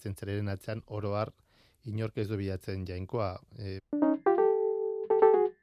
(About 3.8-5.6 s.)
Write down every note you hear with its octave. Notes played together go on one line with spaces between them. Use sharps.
D4
C#4 D#4
F4 G4
G4 A4
G4 A4
G4 A4
F#4 G#4